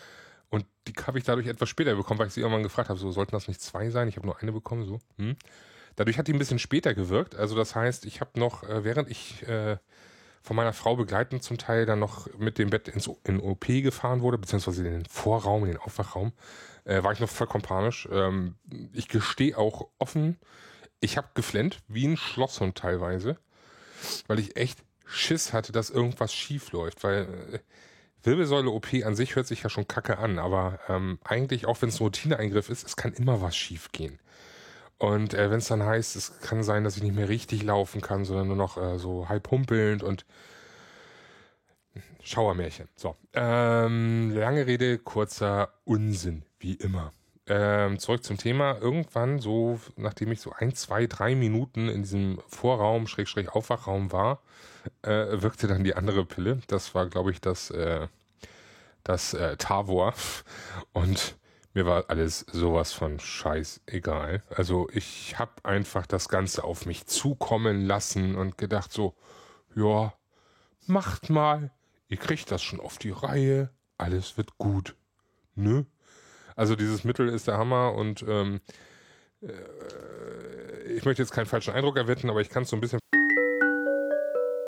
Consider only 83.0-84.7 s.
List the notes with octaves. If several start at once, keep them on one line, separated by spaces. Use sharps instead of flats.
D4 A#6
B6
B4
D4 F#6
C#5
D5
B4